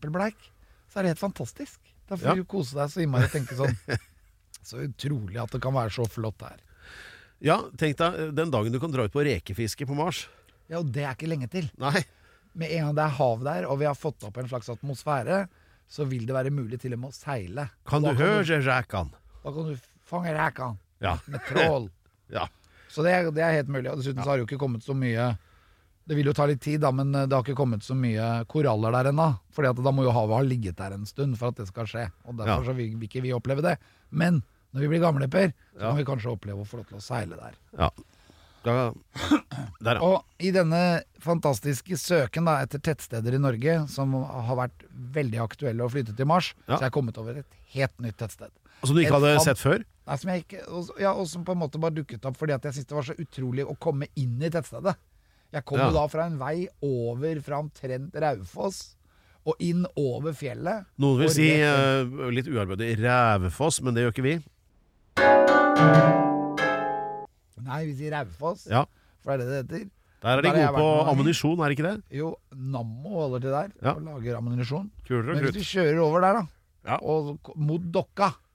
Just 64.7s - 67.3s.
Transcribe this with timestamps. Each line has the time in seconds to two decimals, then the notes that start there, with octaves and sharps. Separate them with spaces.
65.17 G#3 B3 C#4 D#4 F4 F#4
65.47 C4 D4 F#4
65.76 C3 D#3 E3 F#3 A#3 D4
65.94 D3 G3
66.57 G#4 A4 C5 E5 G5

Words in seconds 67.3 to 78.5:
Nei, vi sier Raufoss, Ja. for det er det det heter. Der er de gode på ammunisjon, er det ikke det? Jo, Nammo holder til der Ja. og lager ammunisjon. Men hvis du kjører over der, da, Ja. og mot Dokka,